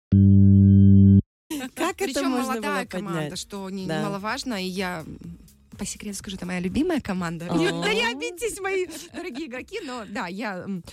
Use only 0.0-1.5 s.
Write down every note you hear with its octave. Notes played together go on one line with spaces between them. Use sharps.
G2